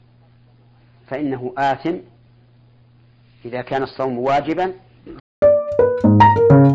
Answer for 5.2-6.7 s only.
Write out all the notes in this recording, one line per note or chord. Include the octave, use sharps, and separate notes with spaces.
D5
B4
G#2
A#5
A#4
C#3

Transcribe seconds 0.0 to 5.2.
فإنه آثم إذا كان الصوم واجبا